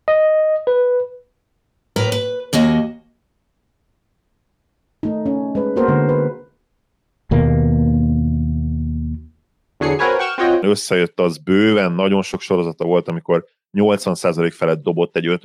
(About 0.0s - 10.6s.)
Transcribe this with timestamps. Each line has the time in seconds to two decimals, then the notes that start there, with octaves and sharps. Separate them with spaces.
0.08 D#5
0.67 B4
1.96 A2 A#4 B4 A#5
2.12 B4
2.53 D#2 A#3 F#4 D#5
5.03 A3 D#4
5.26 C#4
5.55 G#3 B4
5.76 A#3 B3 F#4 A#4 C5
5.88 D3 G#3
6.09 B4
7.31 D#2 B2 A#3
9.80 E2 D3 F#3 G#4 C7 C#7
9.99 C4 F#4 A#4 B4 C#5 G#5
10.19 F#5 G5 C#6 F6 E7
10.38 C4 F4 F#4 C#5 D#5 G5